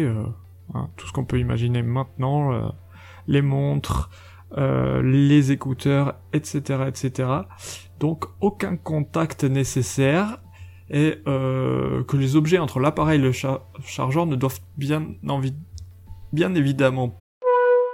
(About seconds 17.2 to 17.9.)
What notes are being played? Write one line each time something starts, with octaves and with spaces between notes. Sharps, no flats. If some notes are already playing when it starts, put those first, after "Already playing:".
B4